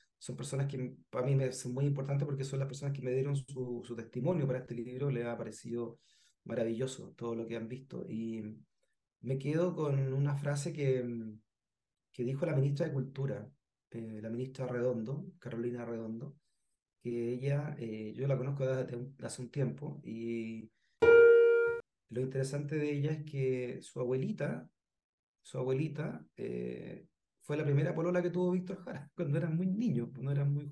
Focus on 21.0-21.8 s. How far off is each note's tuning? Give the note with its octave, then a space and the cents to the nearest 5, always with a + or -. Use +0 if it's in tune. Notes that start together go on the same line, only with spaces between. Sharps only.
G4 -20 A#4 +5